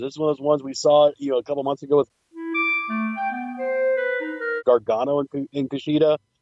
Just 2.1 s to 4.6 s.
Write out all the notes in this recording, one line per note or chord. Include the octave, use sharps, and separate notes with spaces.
E4
D6
A3
G5
B3
C5
B4
D#4
A#4